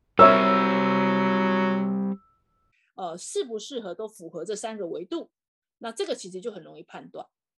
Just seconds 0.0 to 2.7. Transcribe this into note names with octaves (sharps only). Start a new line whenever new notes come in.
F#3 G3 C4 A#4 C#5 E5 E6